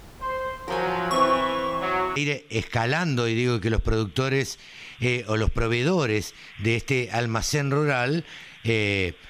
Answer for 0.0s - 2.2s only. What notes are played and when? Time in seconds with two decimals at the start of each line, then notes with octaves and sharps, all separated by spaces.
0.21 C5
0.68 F3 F#3 A#4 G5 G#5
1.11 E3 C4 E4 C#6
1.80 F#3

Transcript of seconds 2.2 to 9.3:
ir escalando, y digo que los productores eh, o los proveedores de este almacén rural, eh,